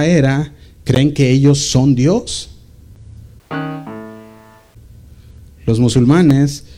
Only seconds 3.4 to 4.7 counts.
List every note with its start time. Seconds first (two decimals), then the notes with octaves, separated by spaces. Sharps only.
3.51 D#3 C#4 F#6
3.87 A2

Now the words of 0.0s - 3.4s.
era creen que ellos son Dios.